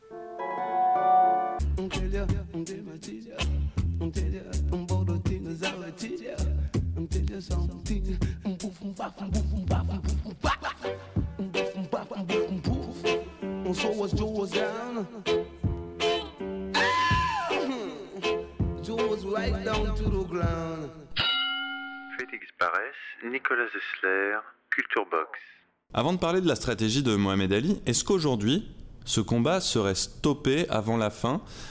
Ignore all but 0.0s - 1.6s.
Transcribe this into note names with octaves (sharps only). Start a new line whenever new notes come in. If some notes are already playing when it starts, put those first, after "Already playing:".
Already playing: A4
A3 F4
F#3 G#5 B5
G#5
F#5 A5
A3 F4
F#3 D5 F#5
A3 D4 F4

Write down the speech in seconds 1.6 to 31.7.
I'm tell you, I'm tell you, teach paf, paf, paf. Paf, so was down. Ah! Right down to the ground. Félix Barès, Nicolas Zessler, Culture Box. Avant de parler de la stratégie de Mohamed Ali, est-ce qu'aujourd'hui, ce combat serait stoppé avant la fin?